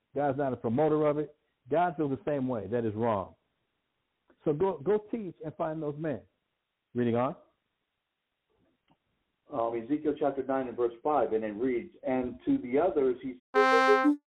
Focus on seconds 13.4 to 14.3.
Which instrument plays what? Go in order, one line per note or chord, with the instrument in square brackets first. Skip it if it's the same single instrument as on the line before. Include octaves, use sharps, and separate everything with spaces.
[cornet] C4 [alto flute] G#4
[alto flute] A#4
G#4
D4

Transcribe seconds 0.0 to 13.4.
God is not a promoter of it. God feels the same way. That is wrong. So go go teach and find those men. Reading on. Um, Ezekiel chapter 9 and verse 5, and it reads, And to the others he